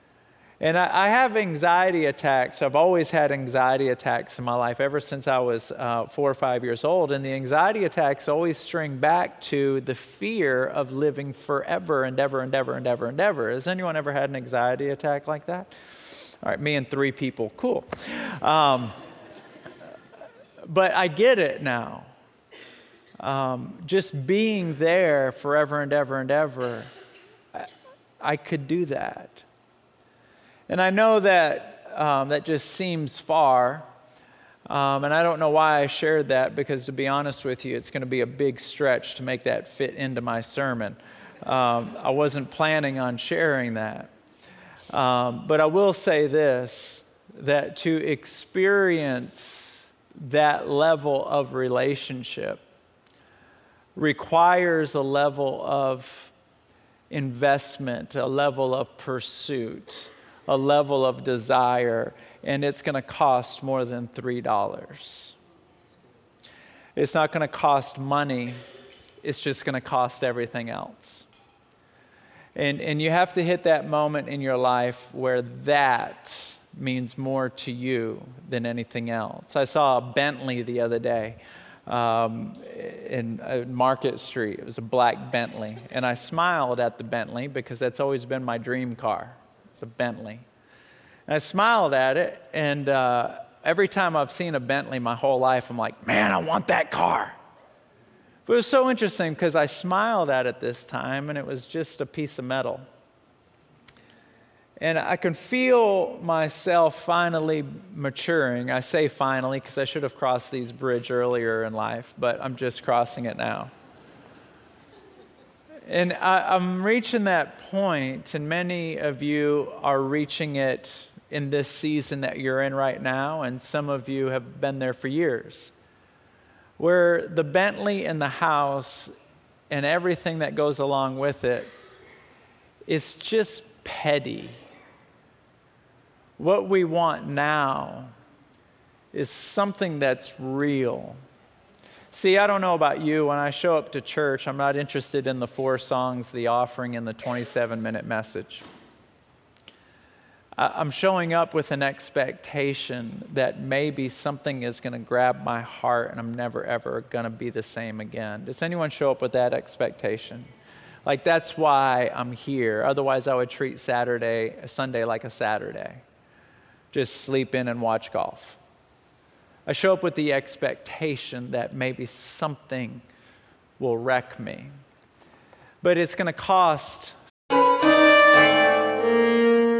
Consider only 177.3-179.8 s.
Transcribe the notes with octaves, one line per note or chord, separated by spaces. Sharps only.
C#4 B4
D#4 D5
G#2 A3 C4
A#3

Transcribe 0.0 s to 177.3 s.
And I, I have anxiety attacks. I've always had anxiety attacks in my life ever since I was uh, four or five years old. And the anxiety attacks always string back to the fear of living forever and ever and ever and ever and ever. Has anyone ever had an anxiety attack like that? All right, me and three people. Cool. Um, but I get it now. Um, just being there forever and ever and ever, I, I could do that. And I know that um, that just seems far. Um, and I don't know why I shared that because, to be honest with you, it's going to be a big stretch to make that fit into my sermon. Um, I wasn't planning on sharing that. Um, but I will say this that to experience that level of relationship requires a level of investment, a level of pursuit, a level of desire, and it's going to cost more than $3. It's not going to cost money, it's just going to cost everything else. And, and you have to hit that moment in your life where that means more to you than anything else. I saw a Bentley the other day um, in uh, Market Street. It was a black Bentley. And I smiled at the Bentley because that's always been my dream car. It's a Bentley. And I smiled at it, and uh, every time I've seen a Bentley my whole life, I'm like, man, I want that car. But it was so interesting because I smiled at it this time, and it was just a piece of metal. And I can feel myself finally maturing. I say finally because I should have crossed these bridge earlier in life, but I'm just crossing it now. And I, am reaching that point, and many of you are reaching it in this season that you're in right now, and some of you have been there for years. where the Bentley and the house and everything that goes along with it is just petty. What we want now is something that's real. See, I don't know about you. When I show up to church, I'm not interested in the four songs, the offering, and the 27 minute message. I'm showing up with an expectation that maybe something is going to grab my heart and I'm never, ever going to be the same again. Does anyone show up with that expectation? Like, that's why I'm here. Otherwise, I would treat Saturday, Sunday like a Saturday. Just sleep in and watch golf. I show up with the expectation that maybe something will wreck me. But it's going to cost